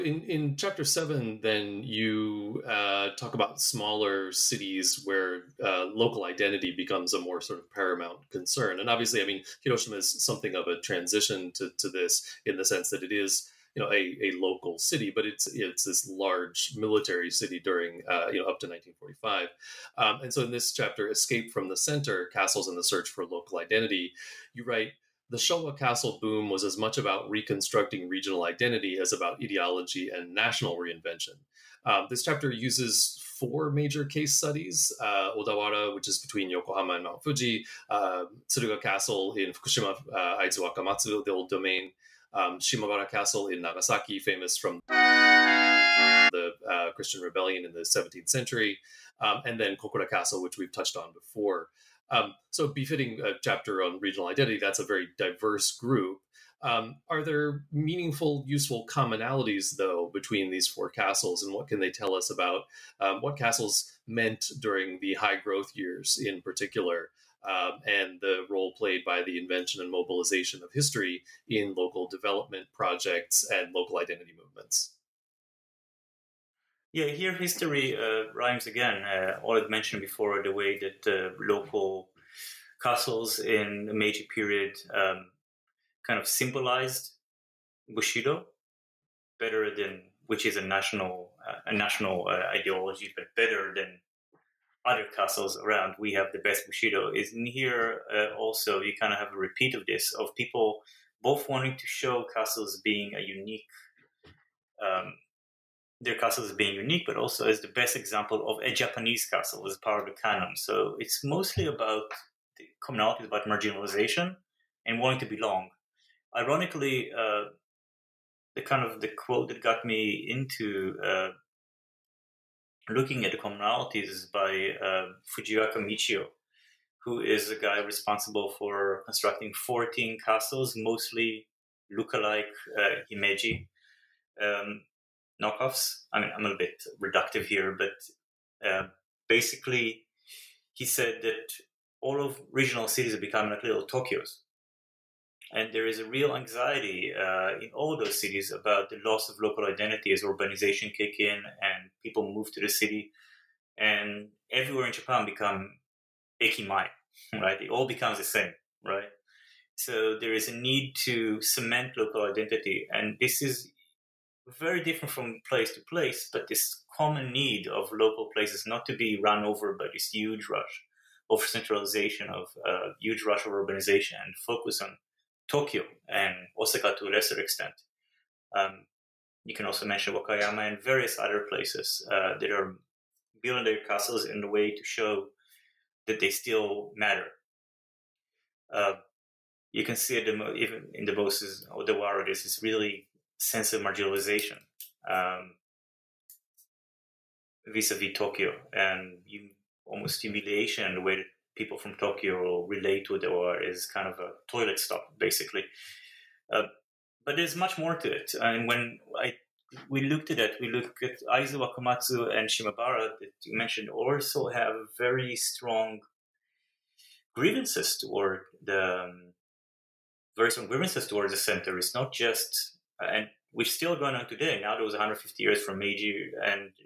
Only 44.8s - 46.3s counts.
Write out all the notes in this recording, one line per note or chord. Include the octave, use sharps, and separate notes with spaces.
B3 D#4 F#4 D#5 F#5
F5 G#5
A#3 D4 F#4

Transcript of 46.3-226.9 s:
the uh, Christian rebellion in the 17th century, um, and then Kokura Castle, which we've touched on before. Um, so, befitting a chapter on regional identity, that's a very diverse group. Um, are there meaningful, useful commonalities, though, between these four castles, and what can they tell us about um, what castles meant during the high growth years in particular? um, and the role played by the invention and mobilization of history in local development projects and local identity movements. Yeah, here history uh, rhymes again. Uh, Oleg mentioned before the way that uh, local castles in the Meiji period um, kind of symbolized Bushido better than, which is a national uh, a national uh, ideology, but better than other castles around, we have the best Bushido. Is in here uh, also you kind of have a repeat of this of people both wanting to show castles being a unique, um, their castles being unique, but also as the best example of a Japanese castle as part of the canon. So it's mostly about the commonality, about marginalization and wanting to belong. Ironically, uh, the kind of the quote that got me into uh, looking at the commonalities is by uh, Fujioka Michio, who is a guy responsible for constructing 14 castles, mostly lookalike uh, Himeji um, knockoffs. I mean, I'm a bit reductive here, but uh, basically, he said that all of regional cities are becoming like little Tokyos. And there is a real anxiety uh, in all those cities about the loss of local identity as urbanization kick in and people move to the city. And everywhere in Japan become ekimae, right? It all becomes the same, right? So there is a need to cement local identity. And this is very different from place to place, but this common need of local places not to be run over by this huge rush of centralization, of uh, huge rush of urbanization and focus on Tokyo and Osaka to a lesser extent. Um, you can also mention Wakayama and various other places uh, that are building their castles in a way to show that they still matter. Uh, you can see it even in the bosses of the war. This is really sense of marginalization um, vis-a-vis Tokyo, and you, almost humiliation in the way that people from Tokyo relate to it or is kind of a toilet stop, basically. Uh, but there's much more to it. And when I we looked at it, we looked at Aizu Wakamatsu and Shimabara that you mentioned also have very strong grievances toward the um, very strong grievances toward the center. It's not just and we're still going on today. Now there was 150 years from Meiji, and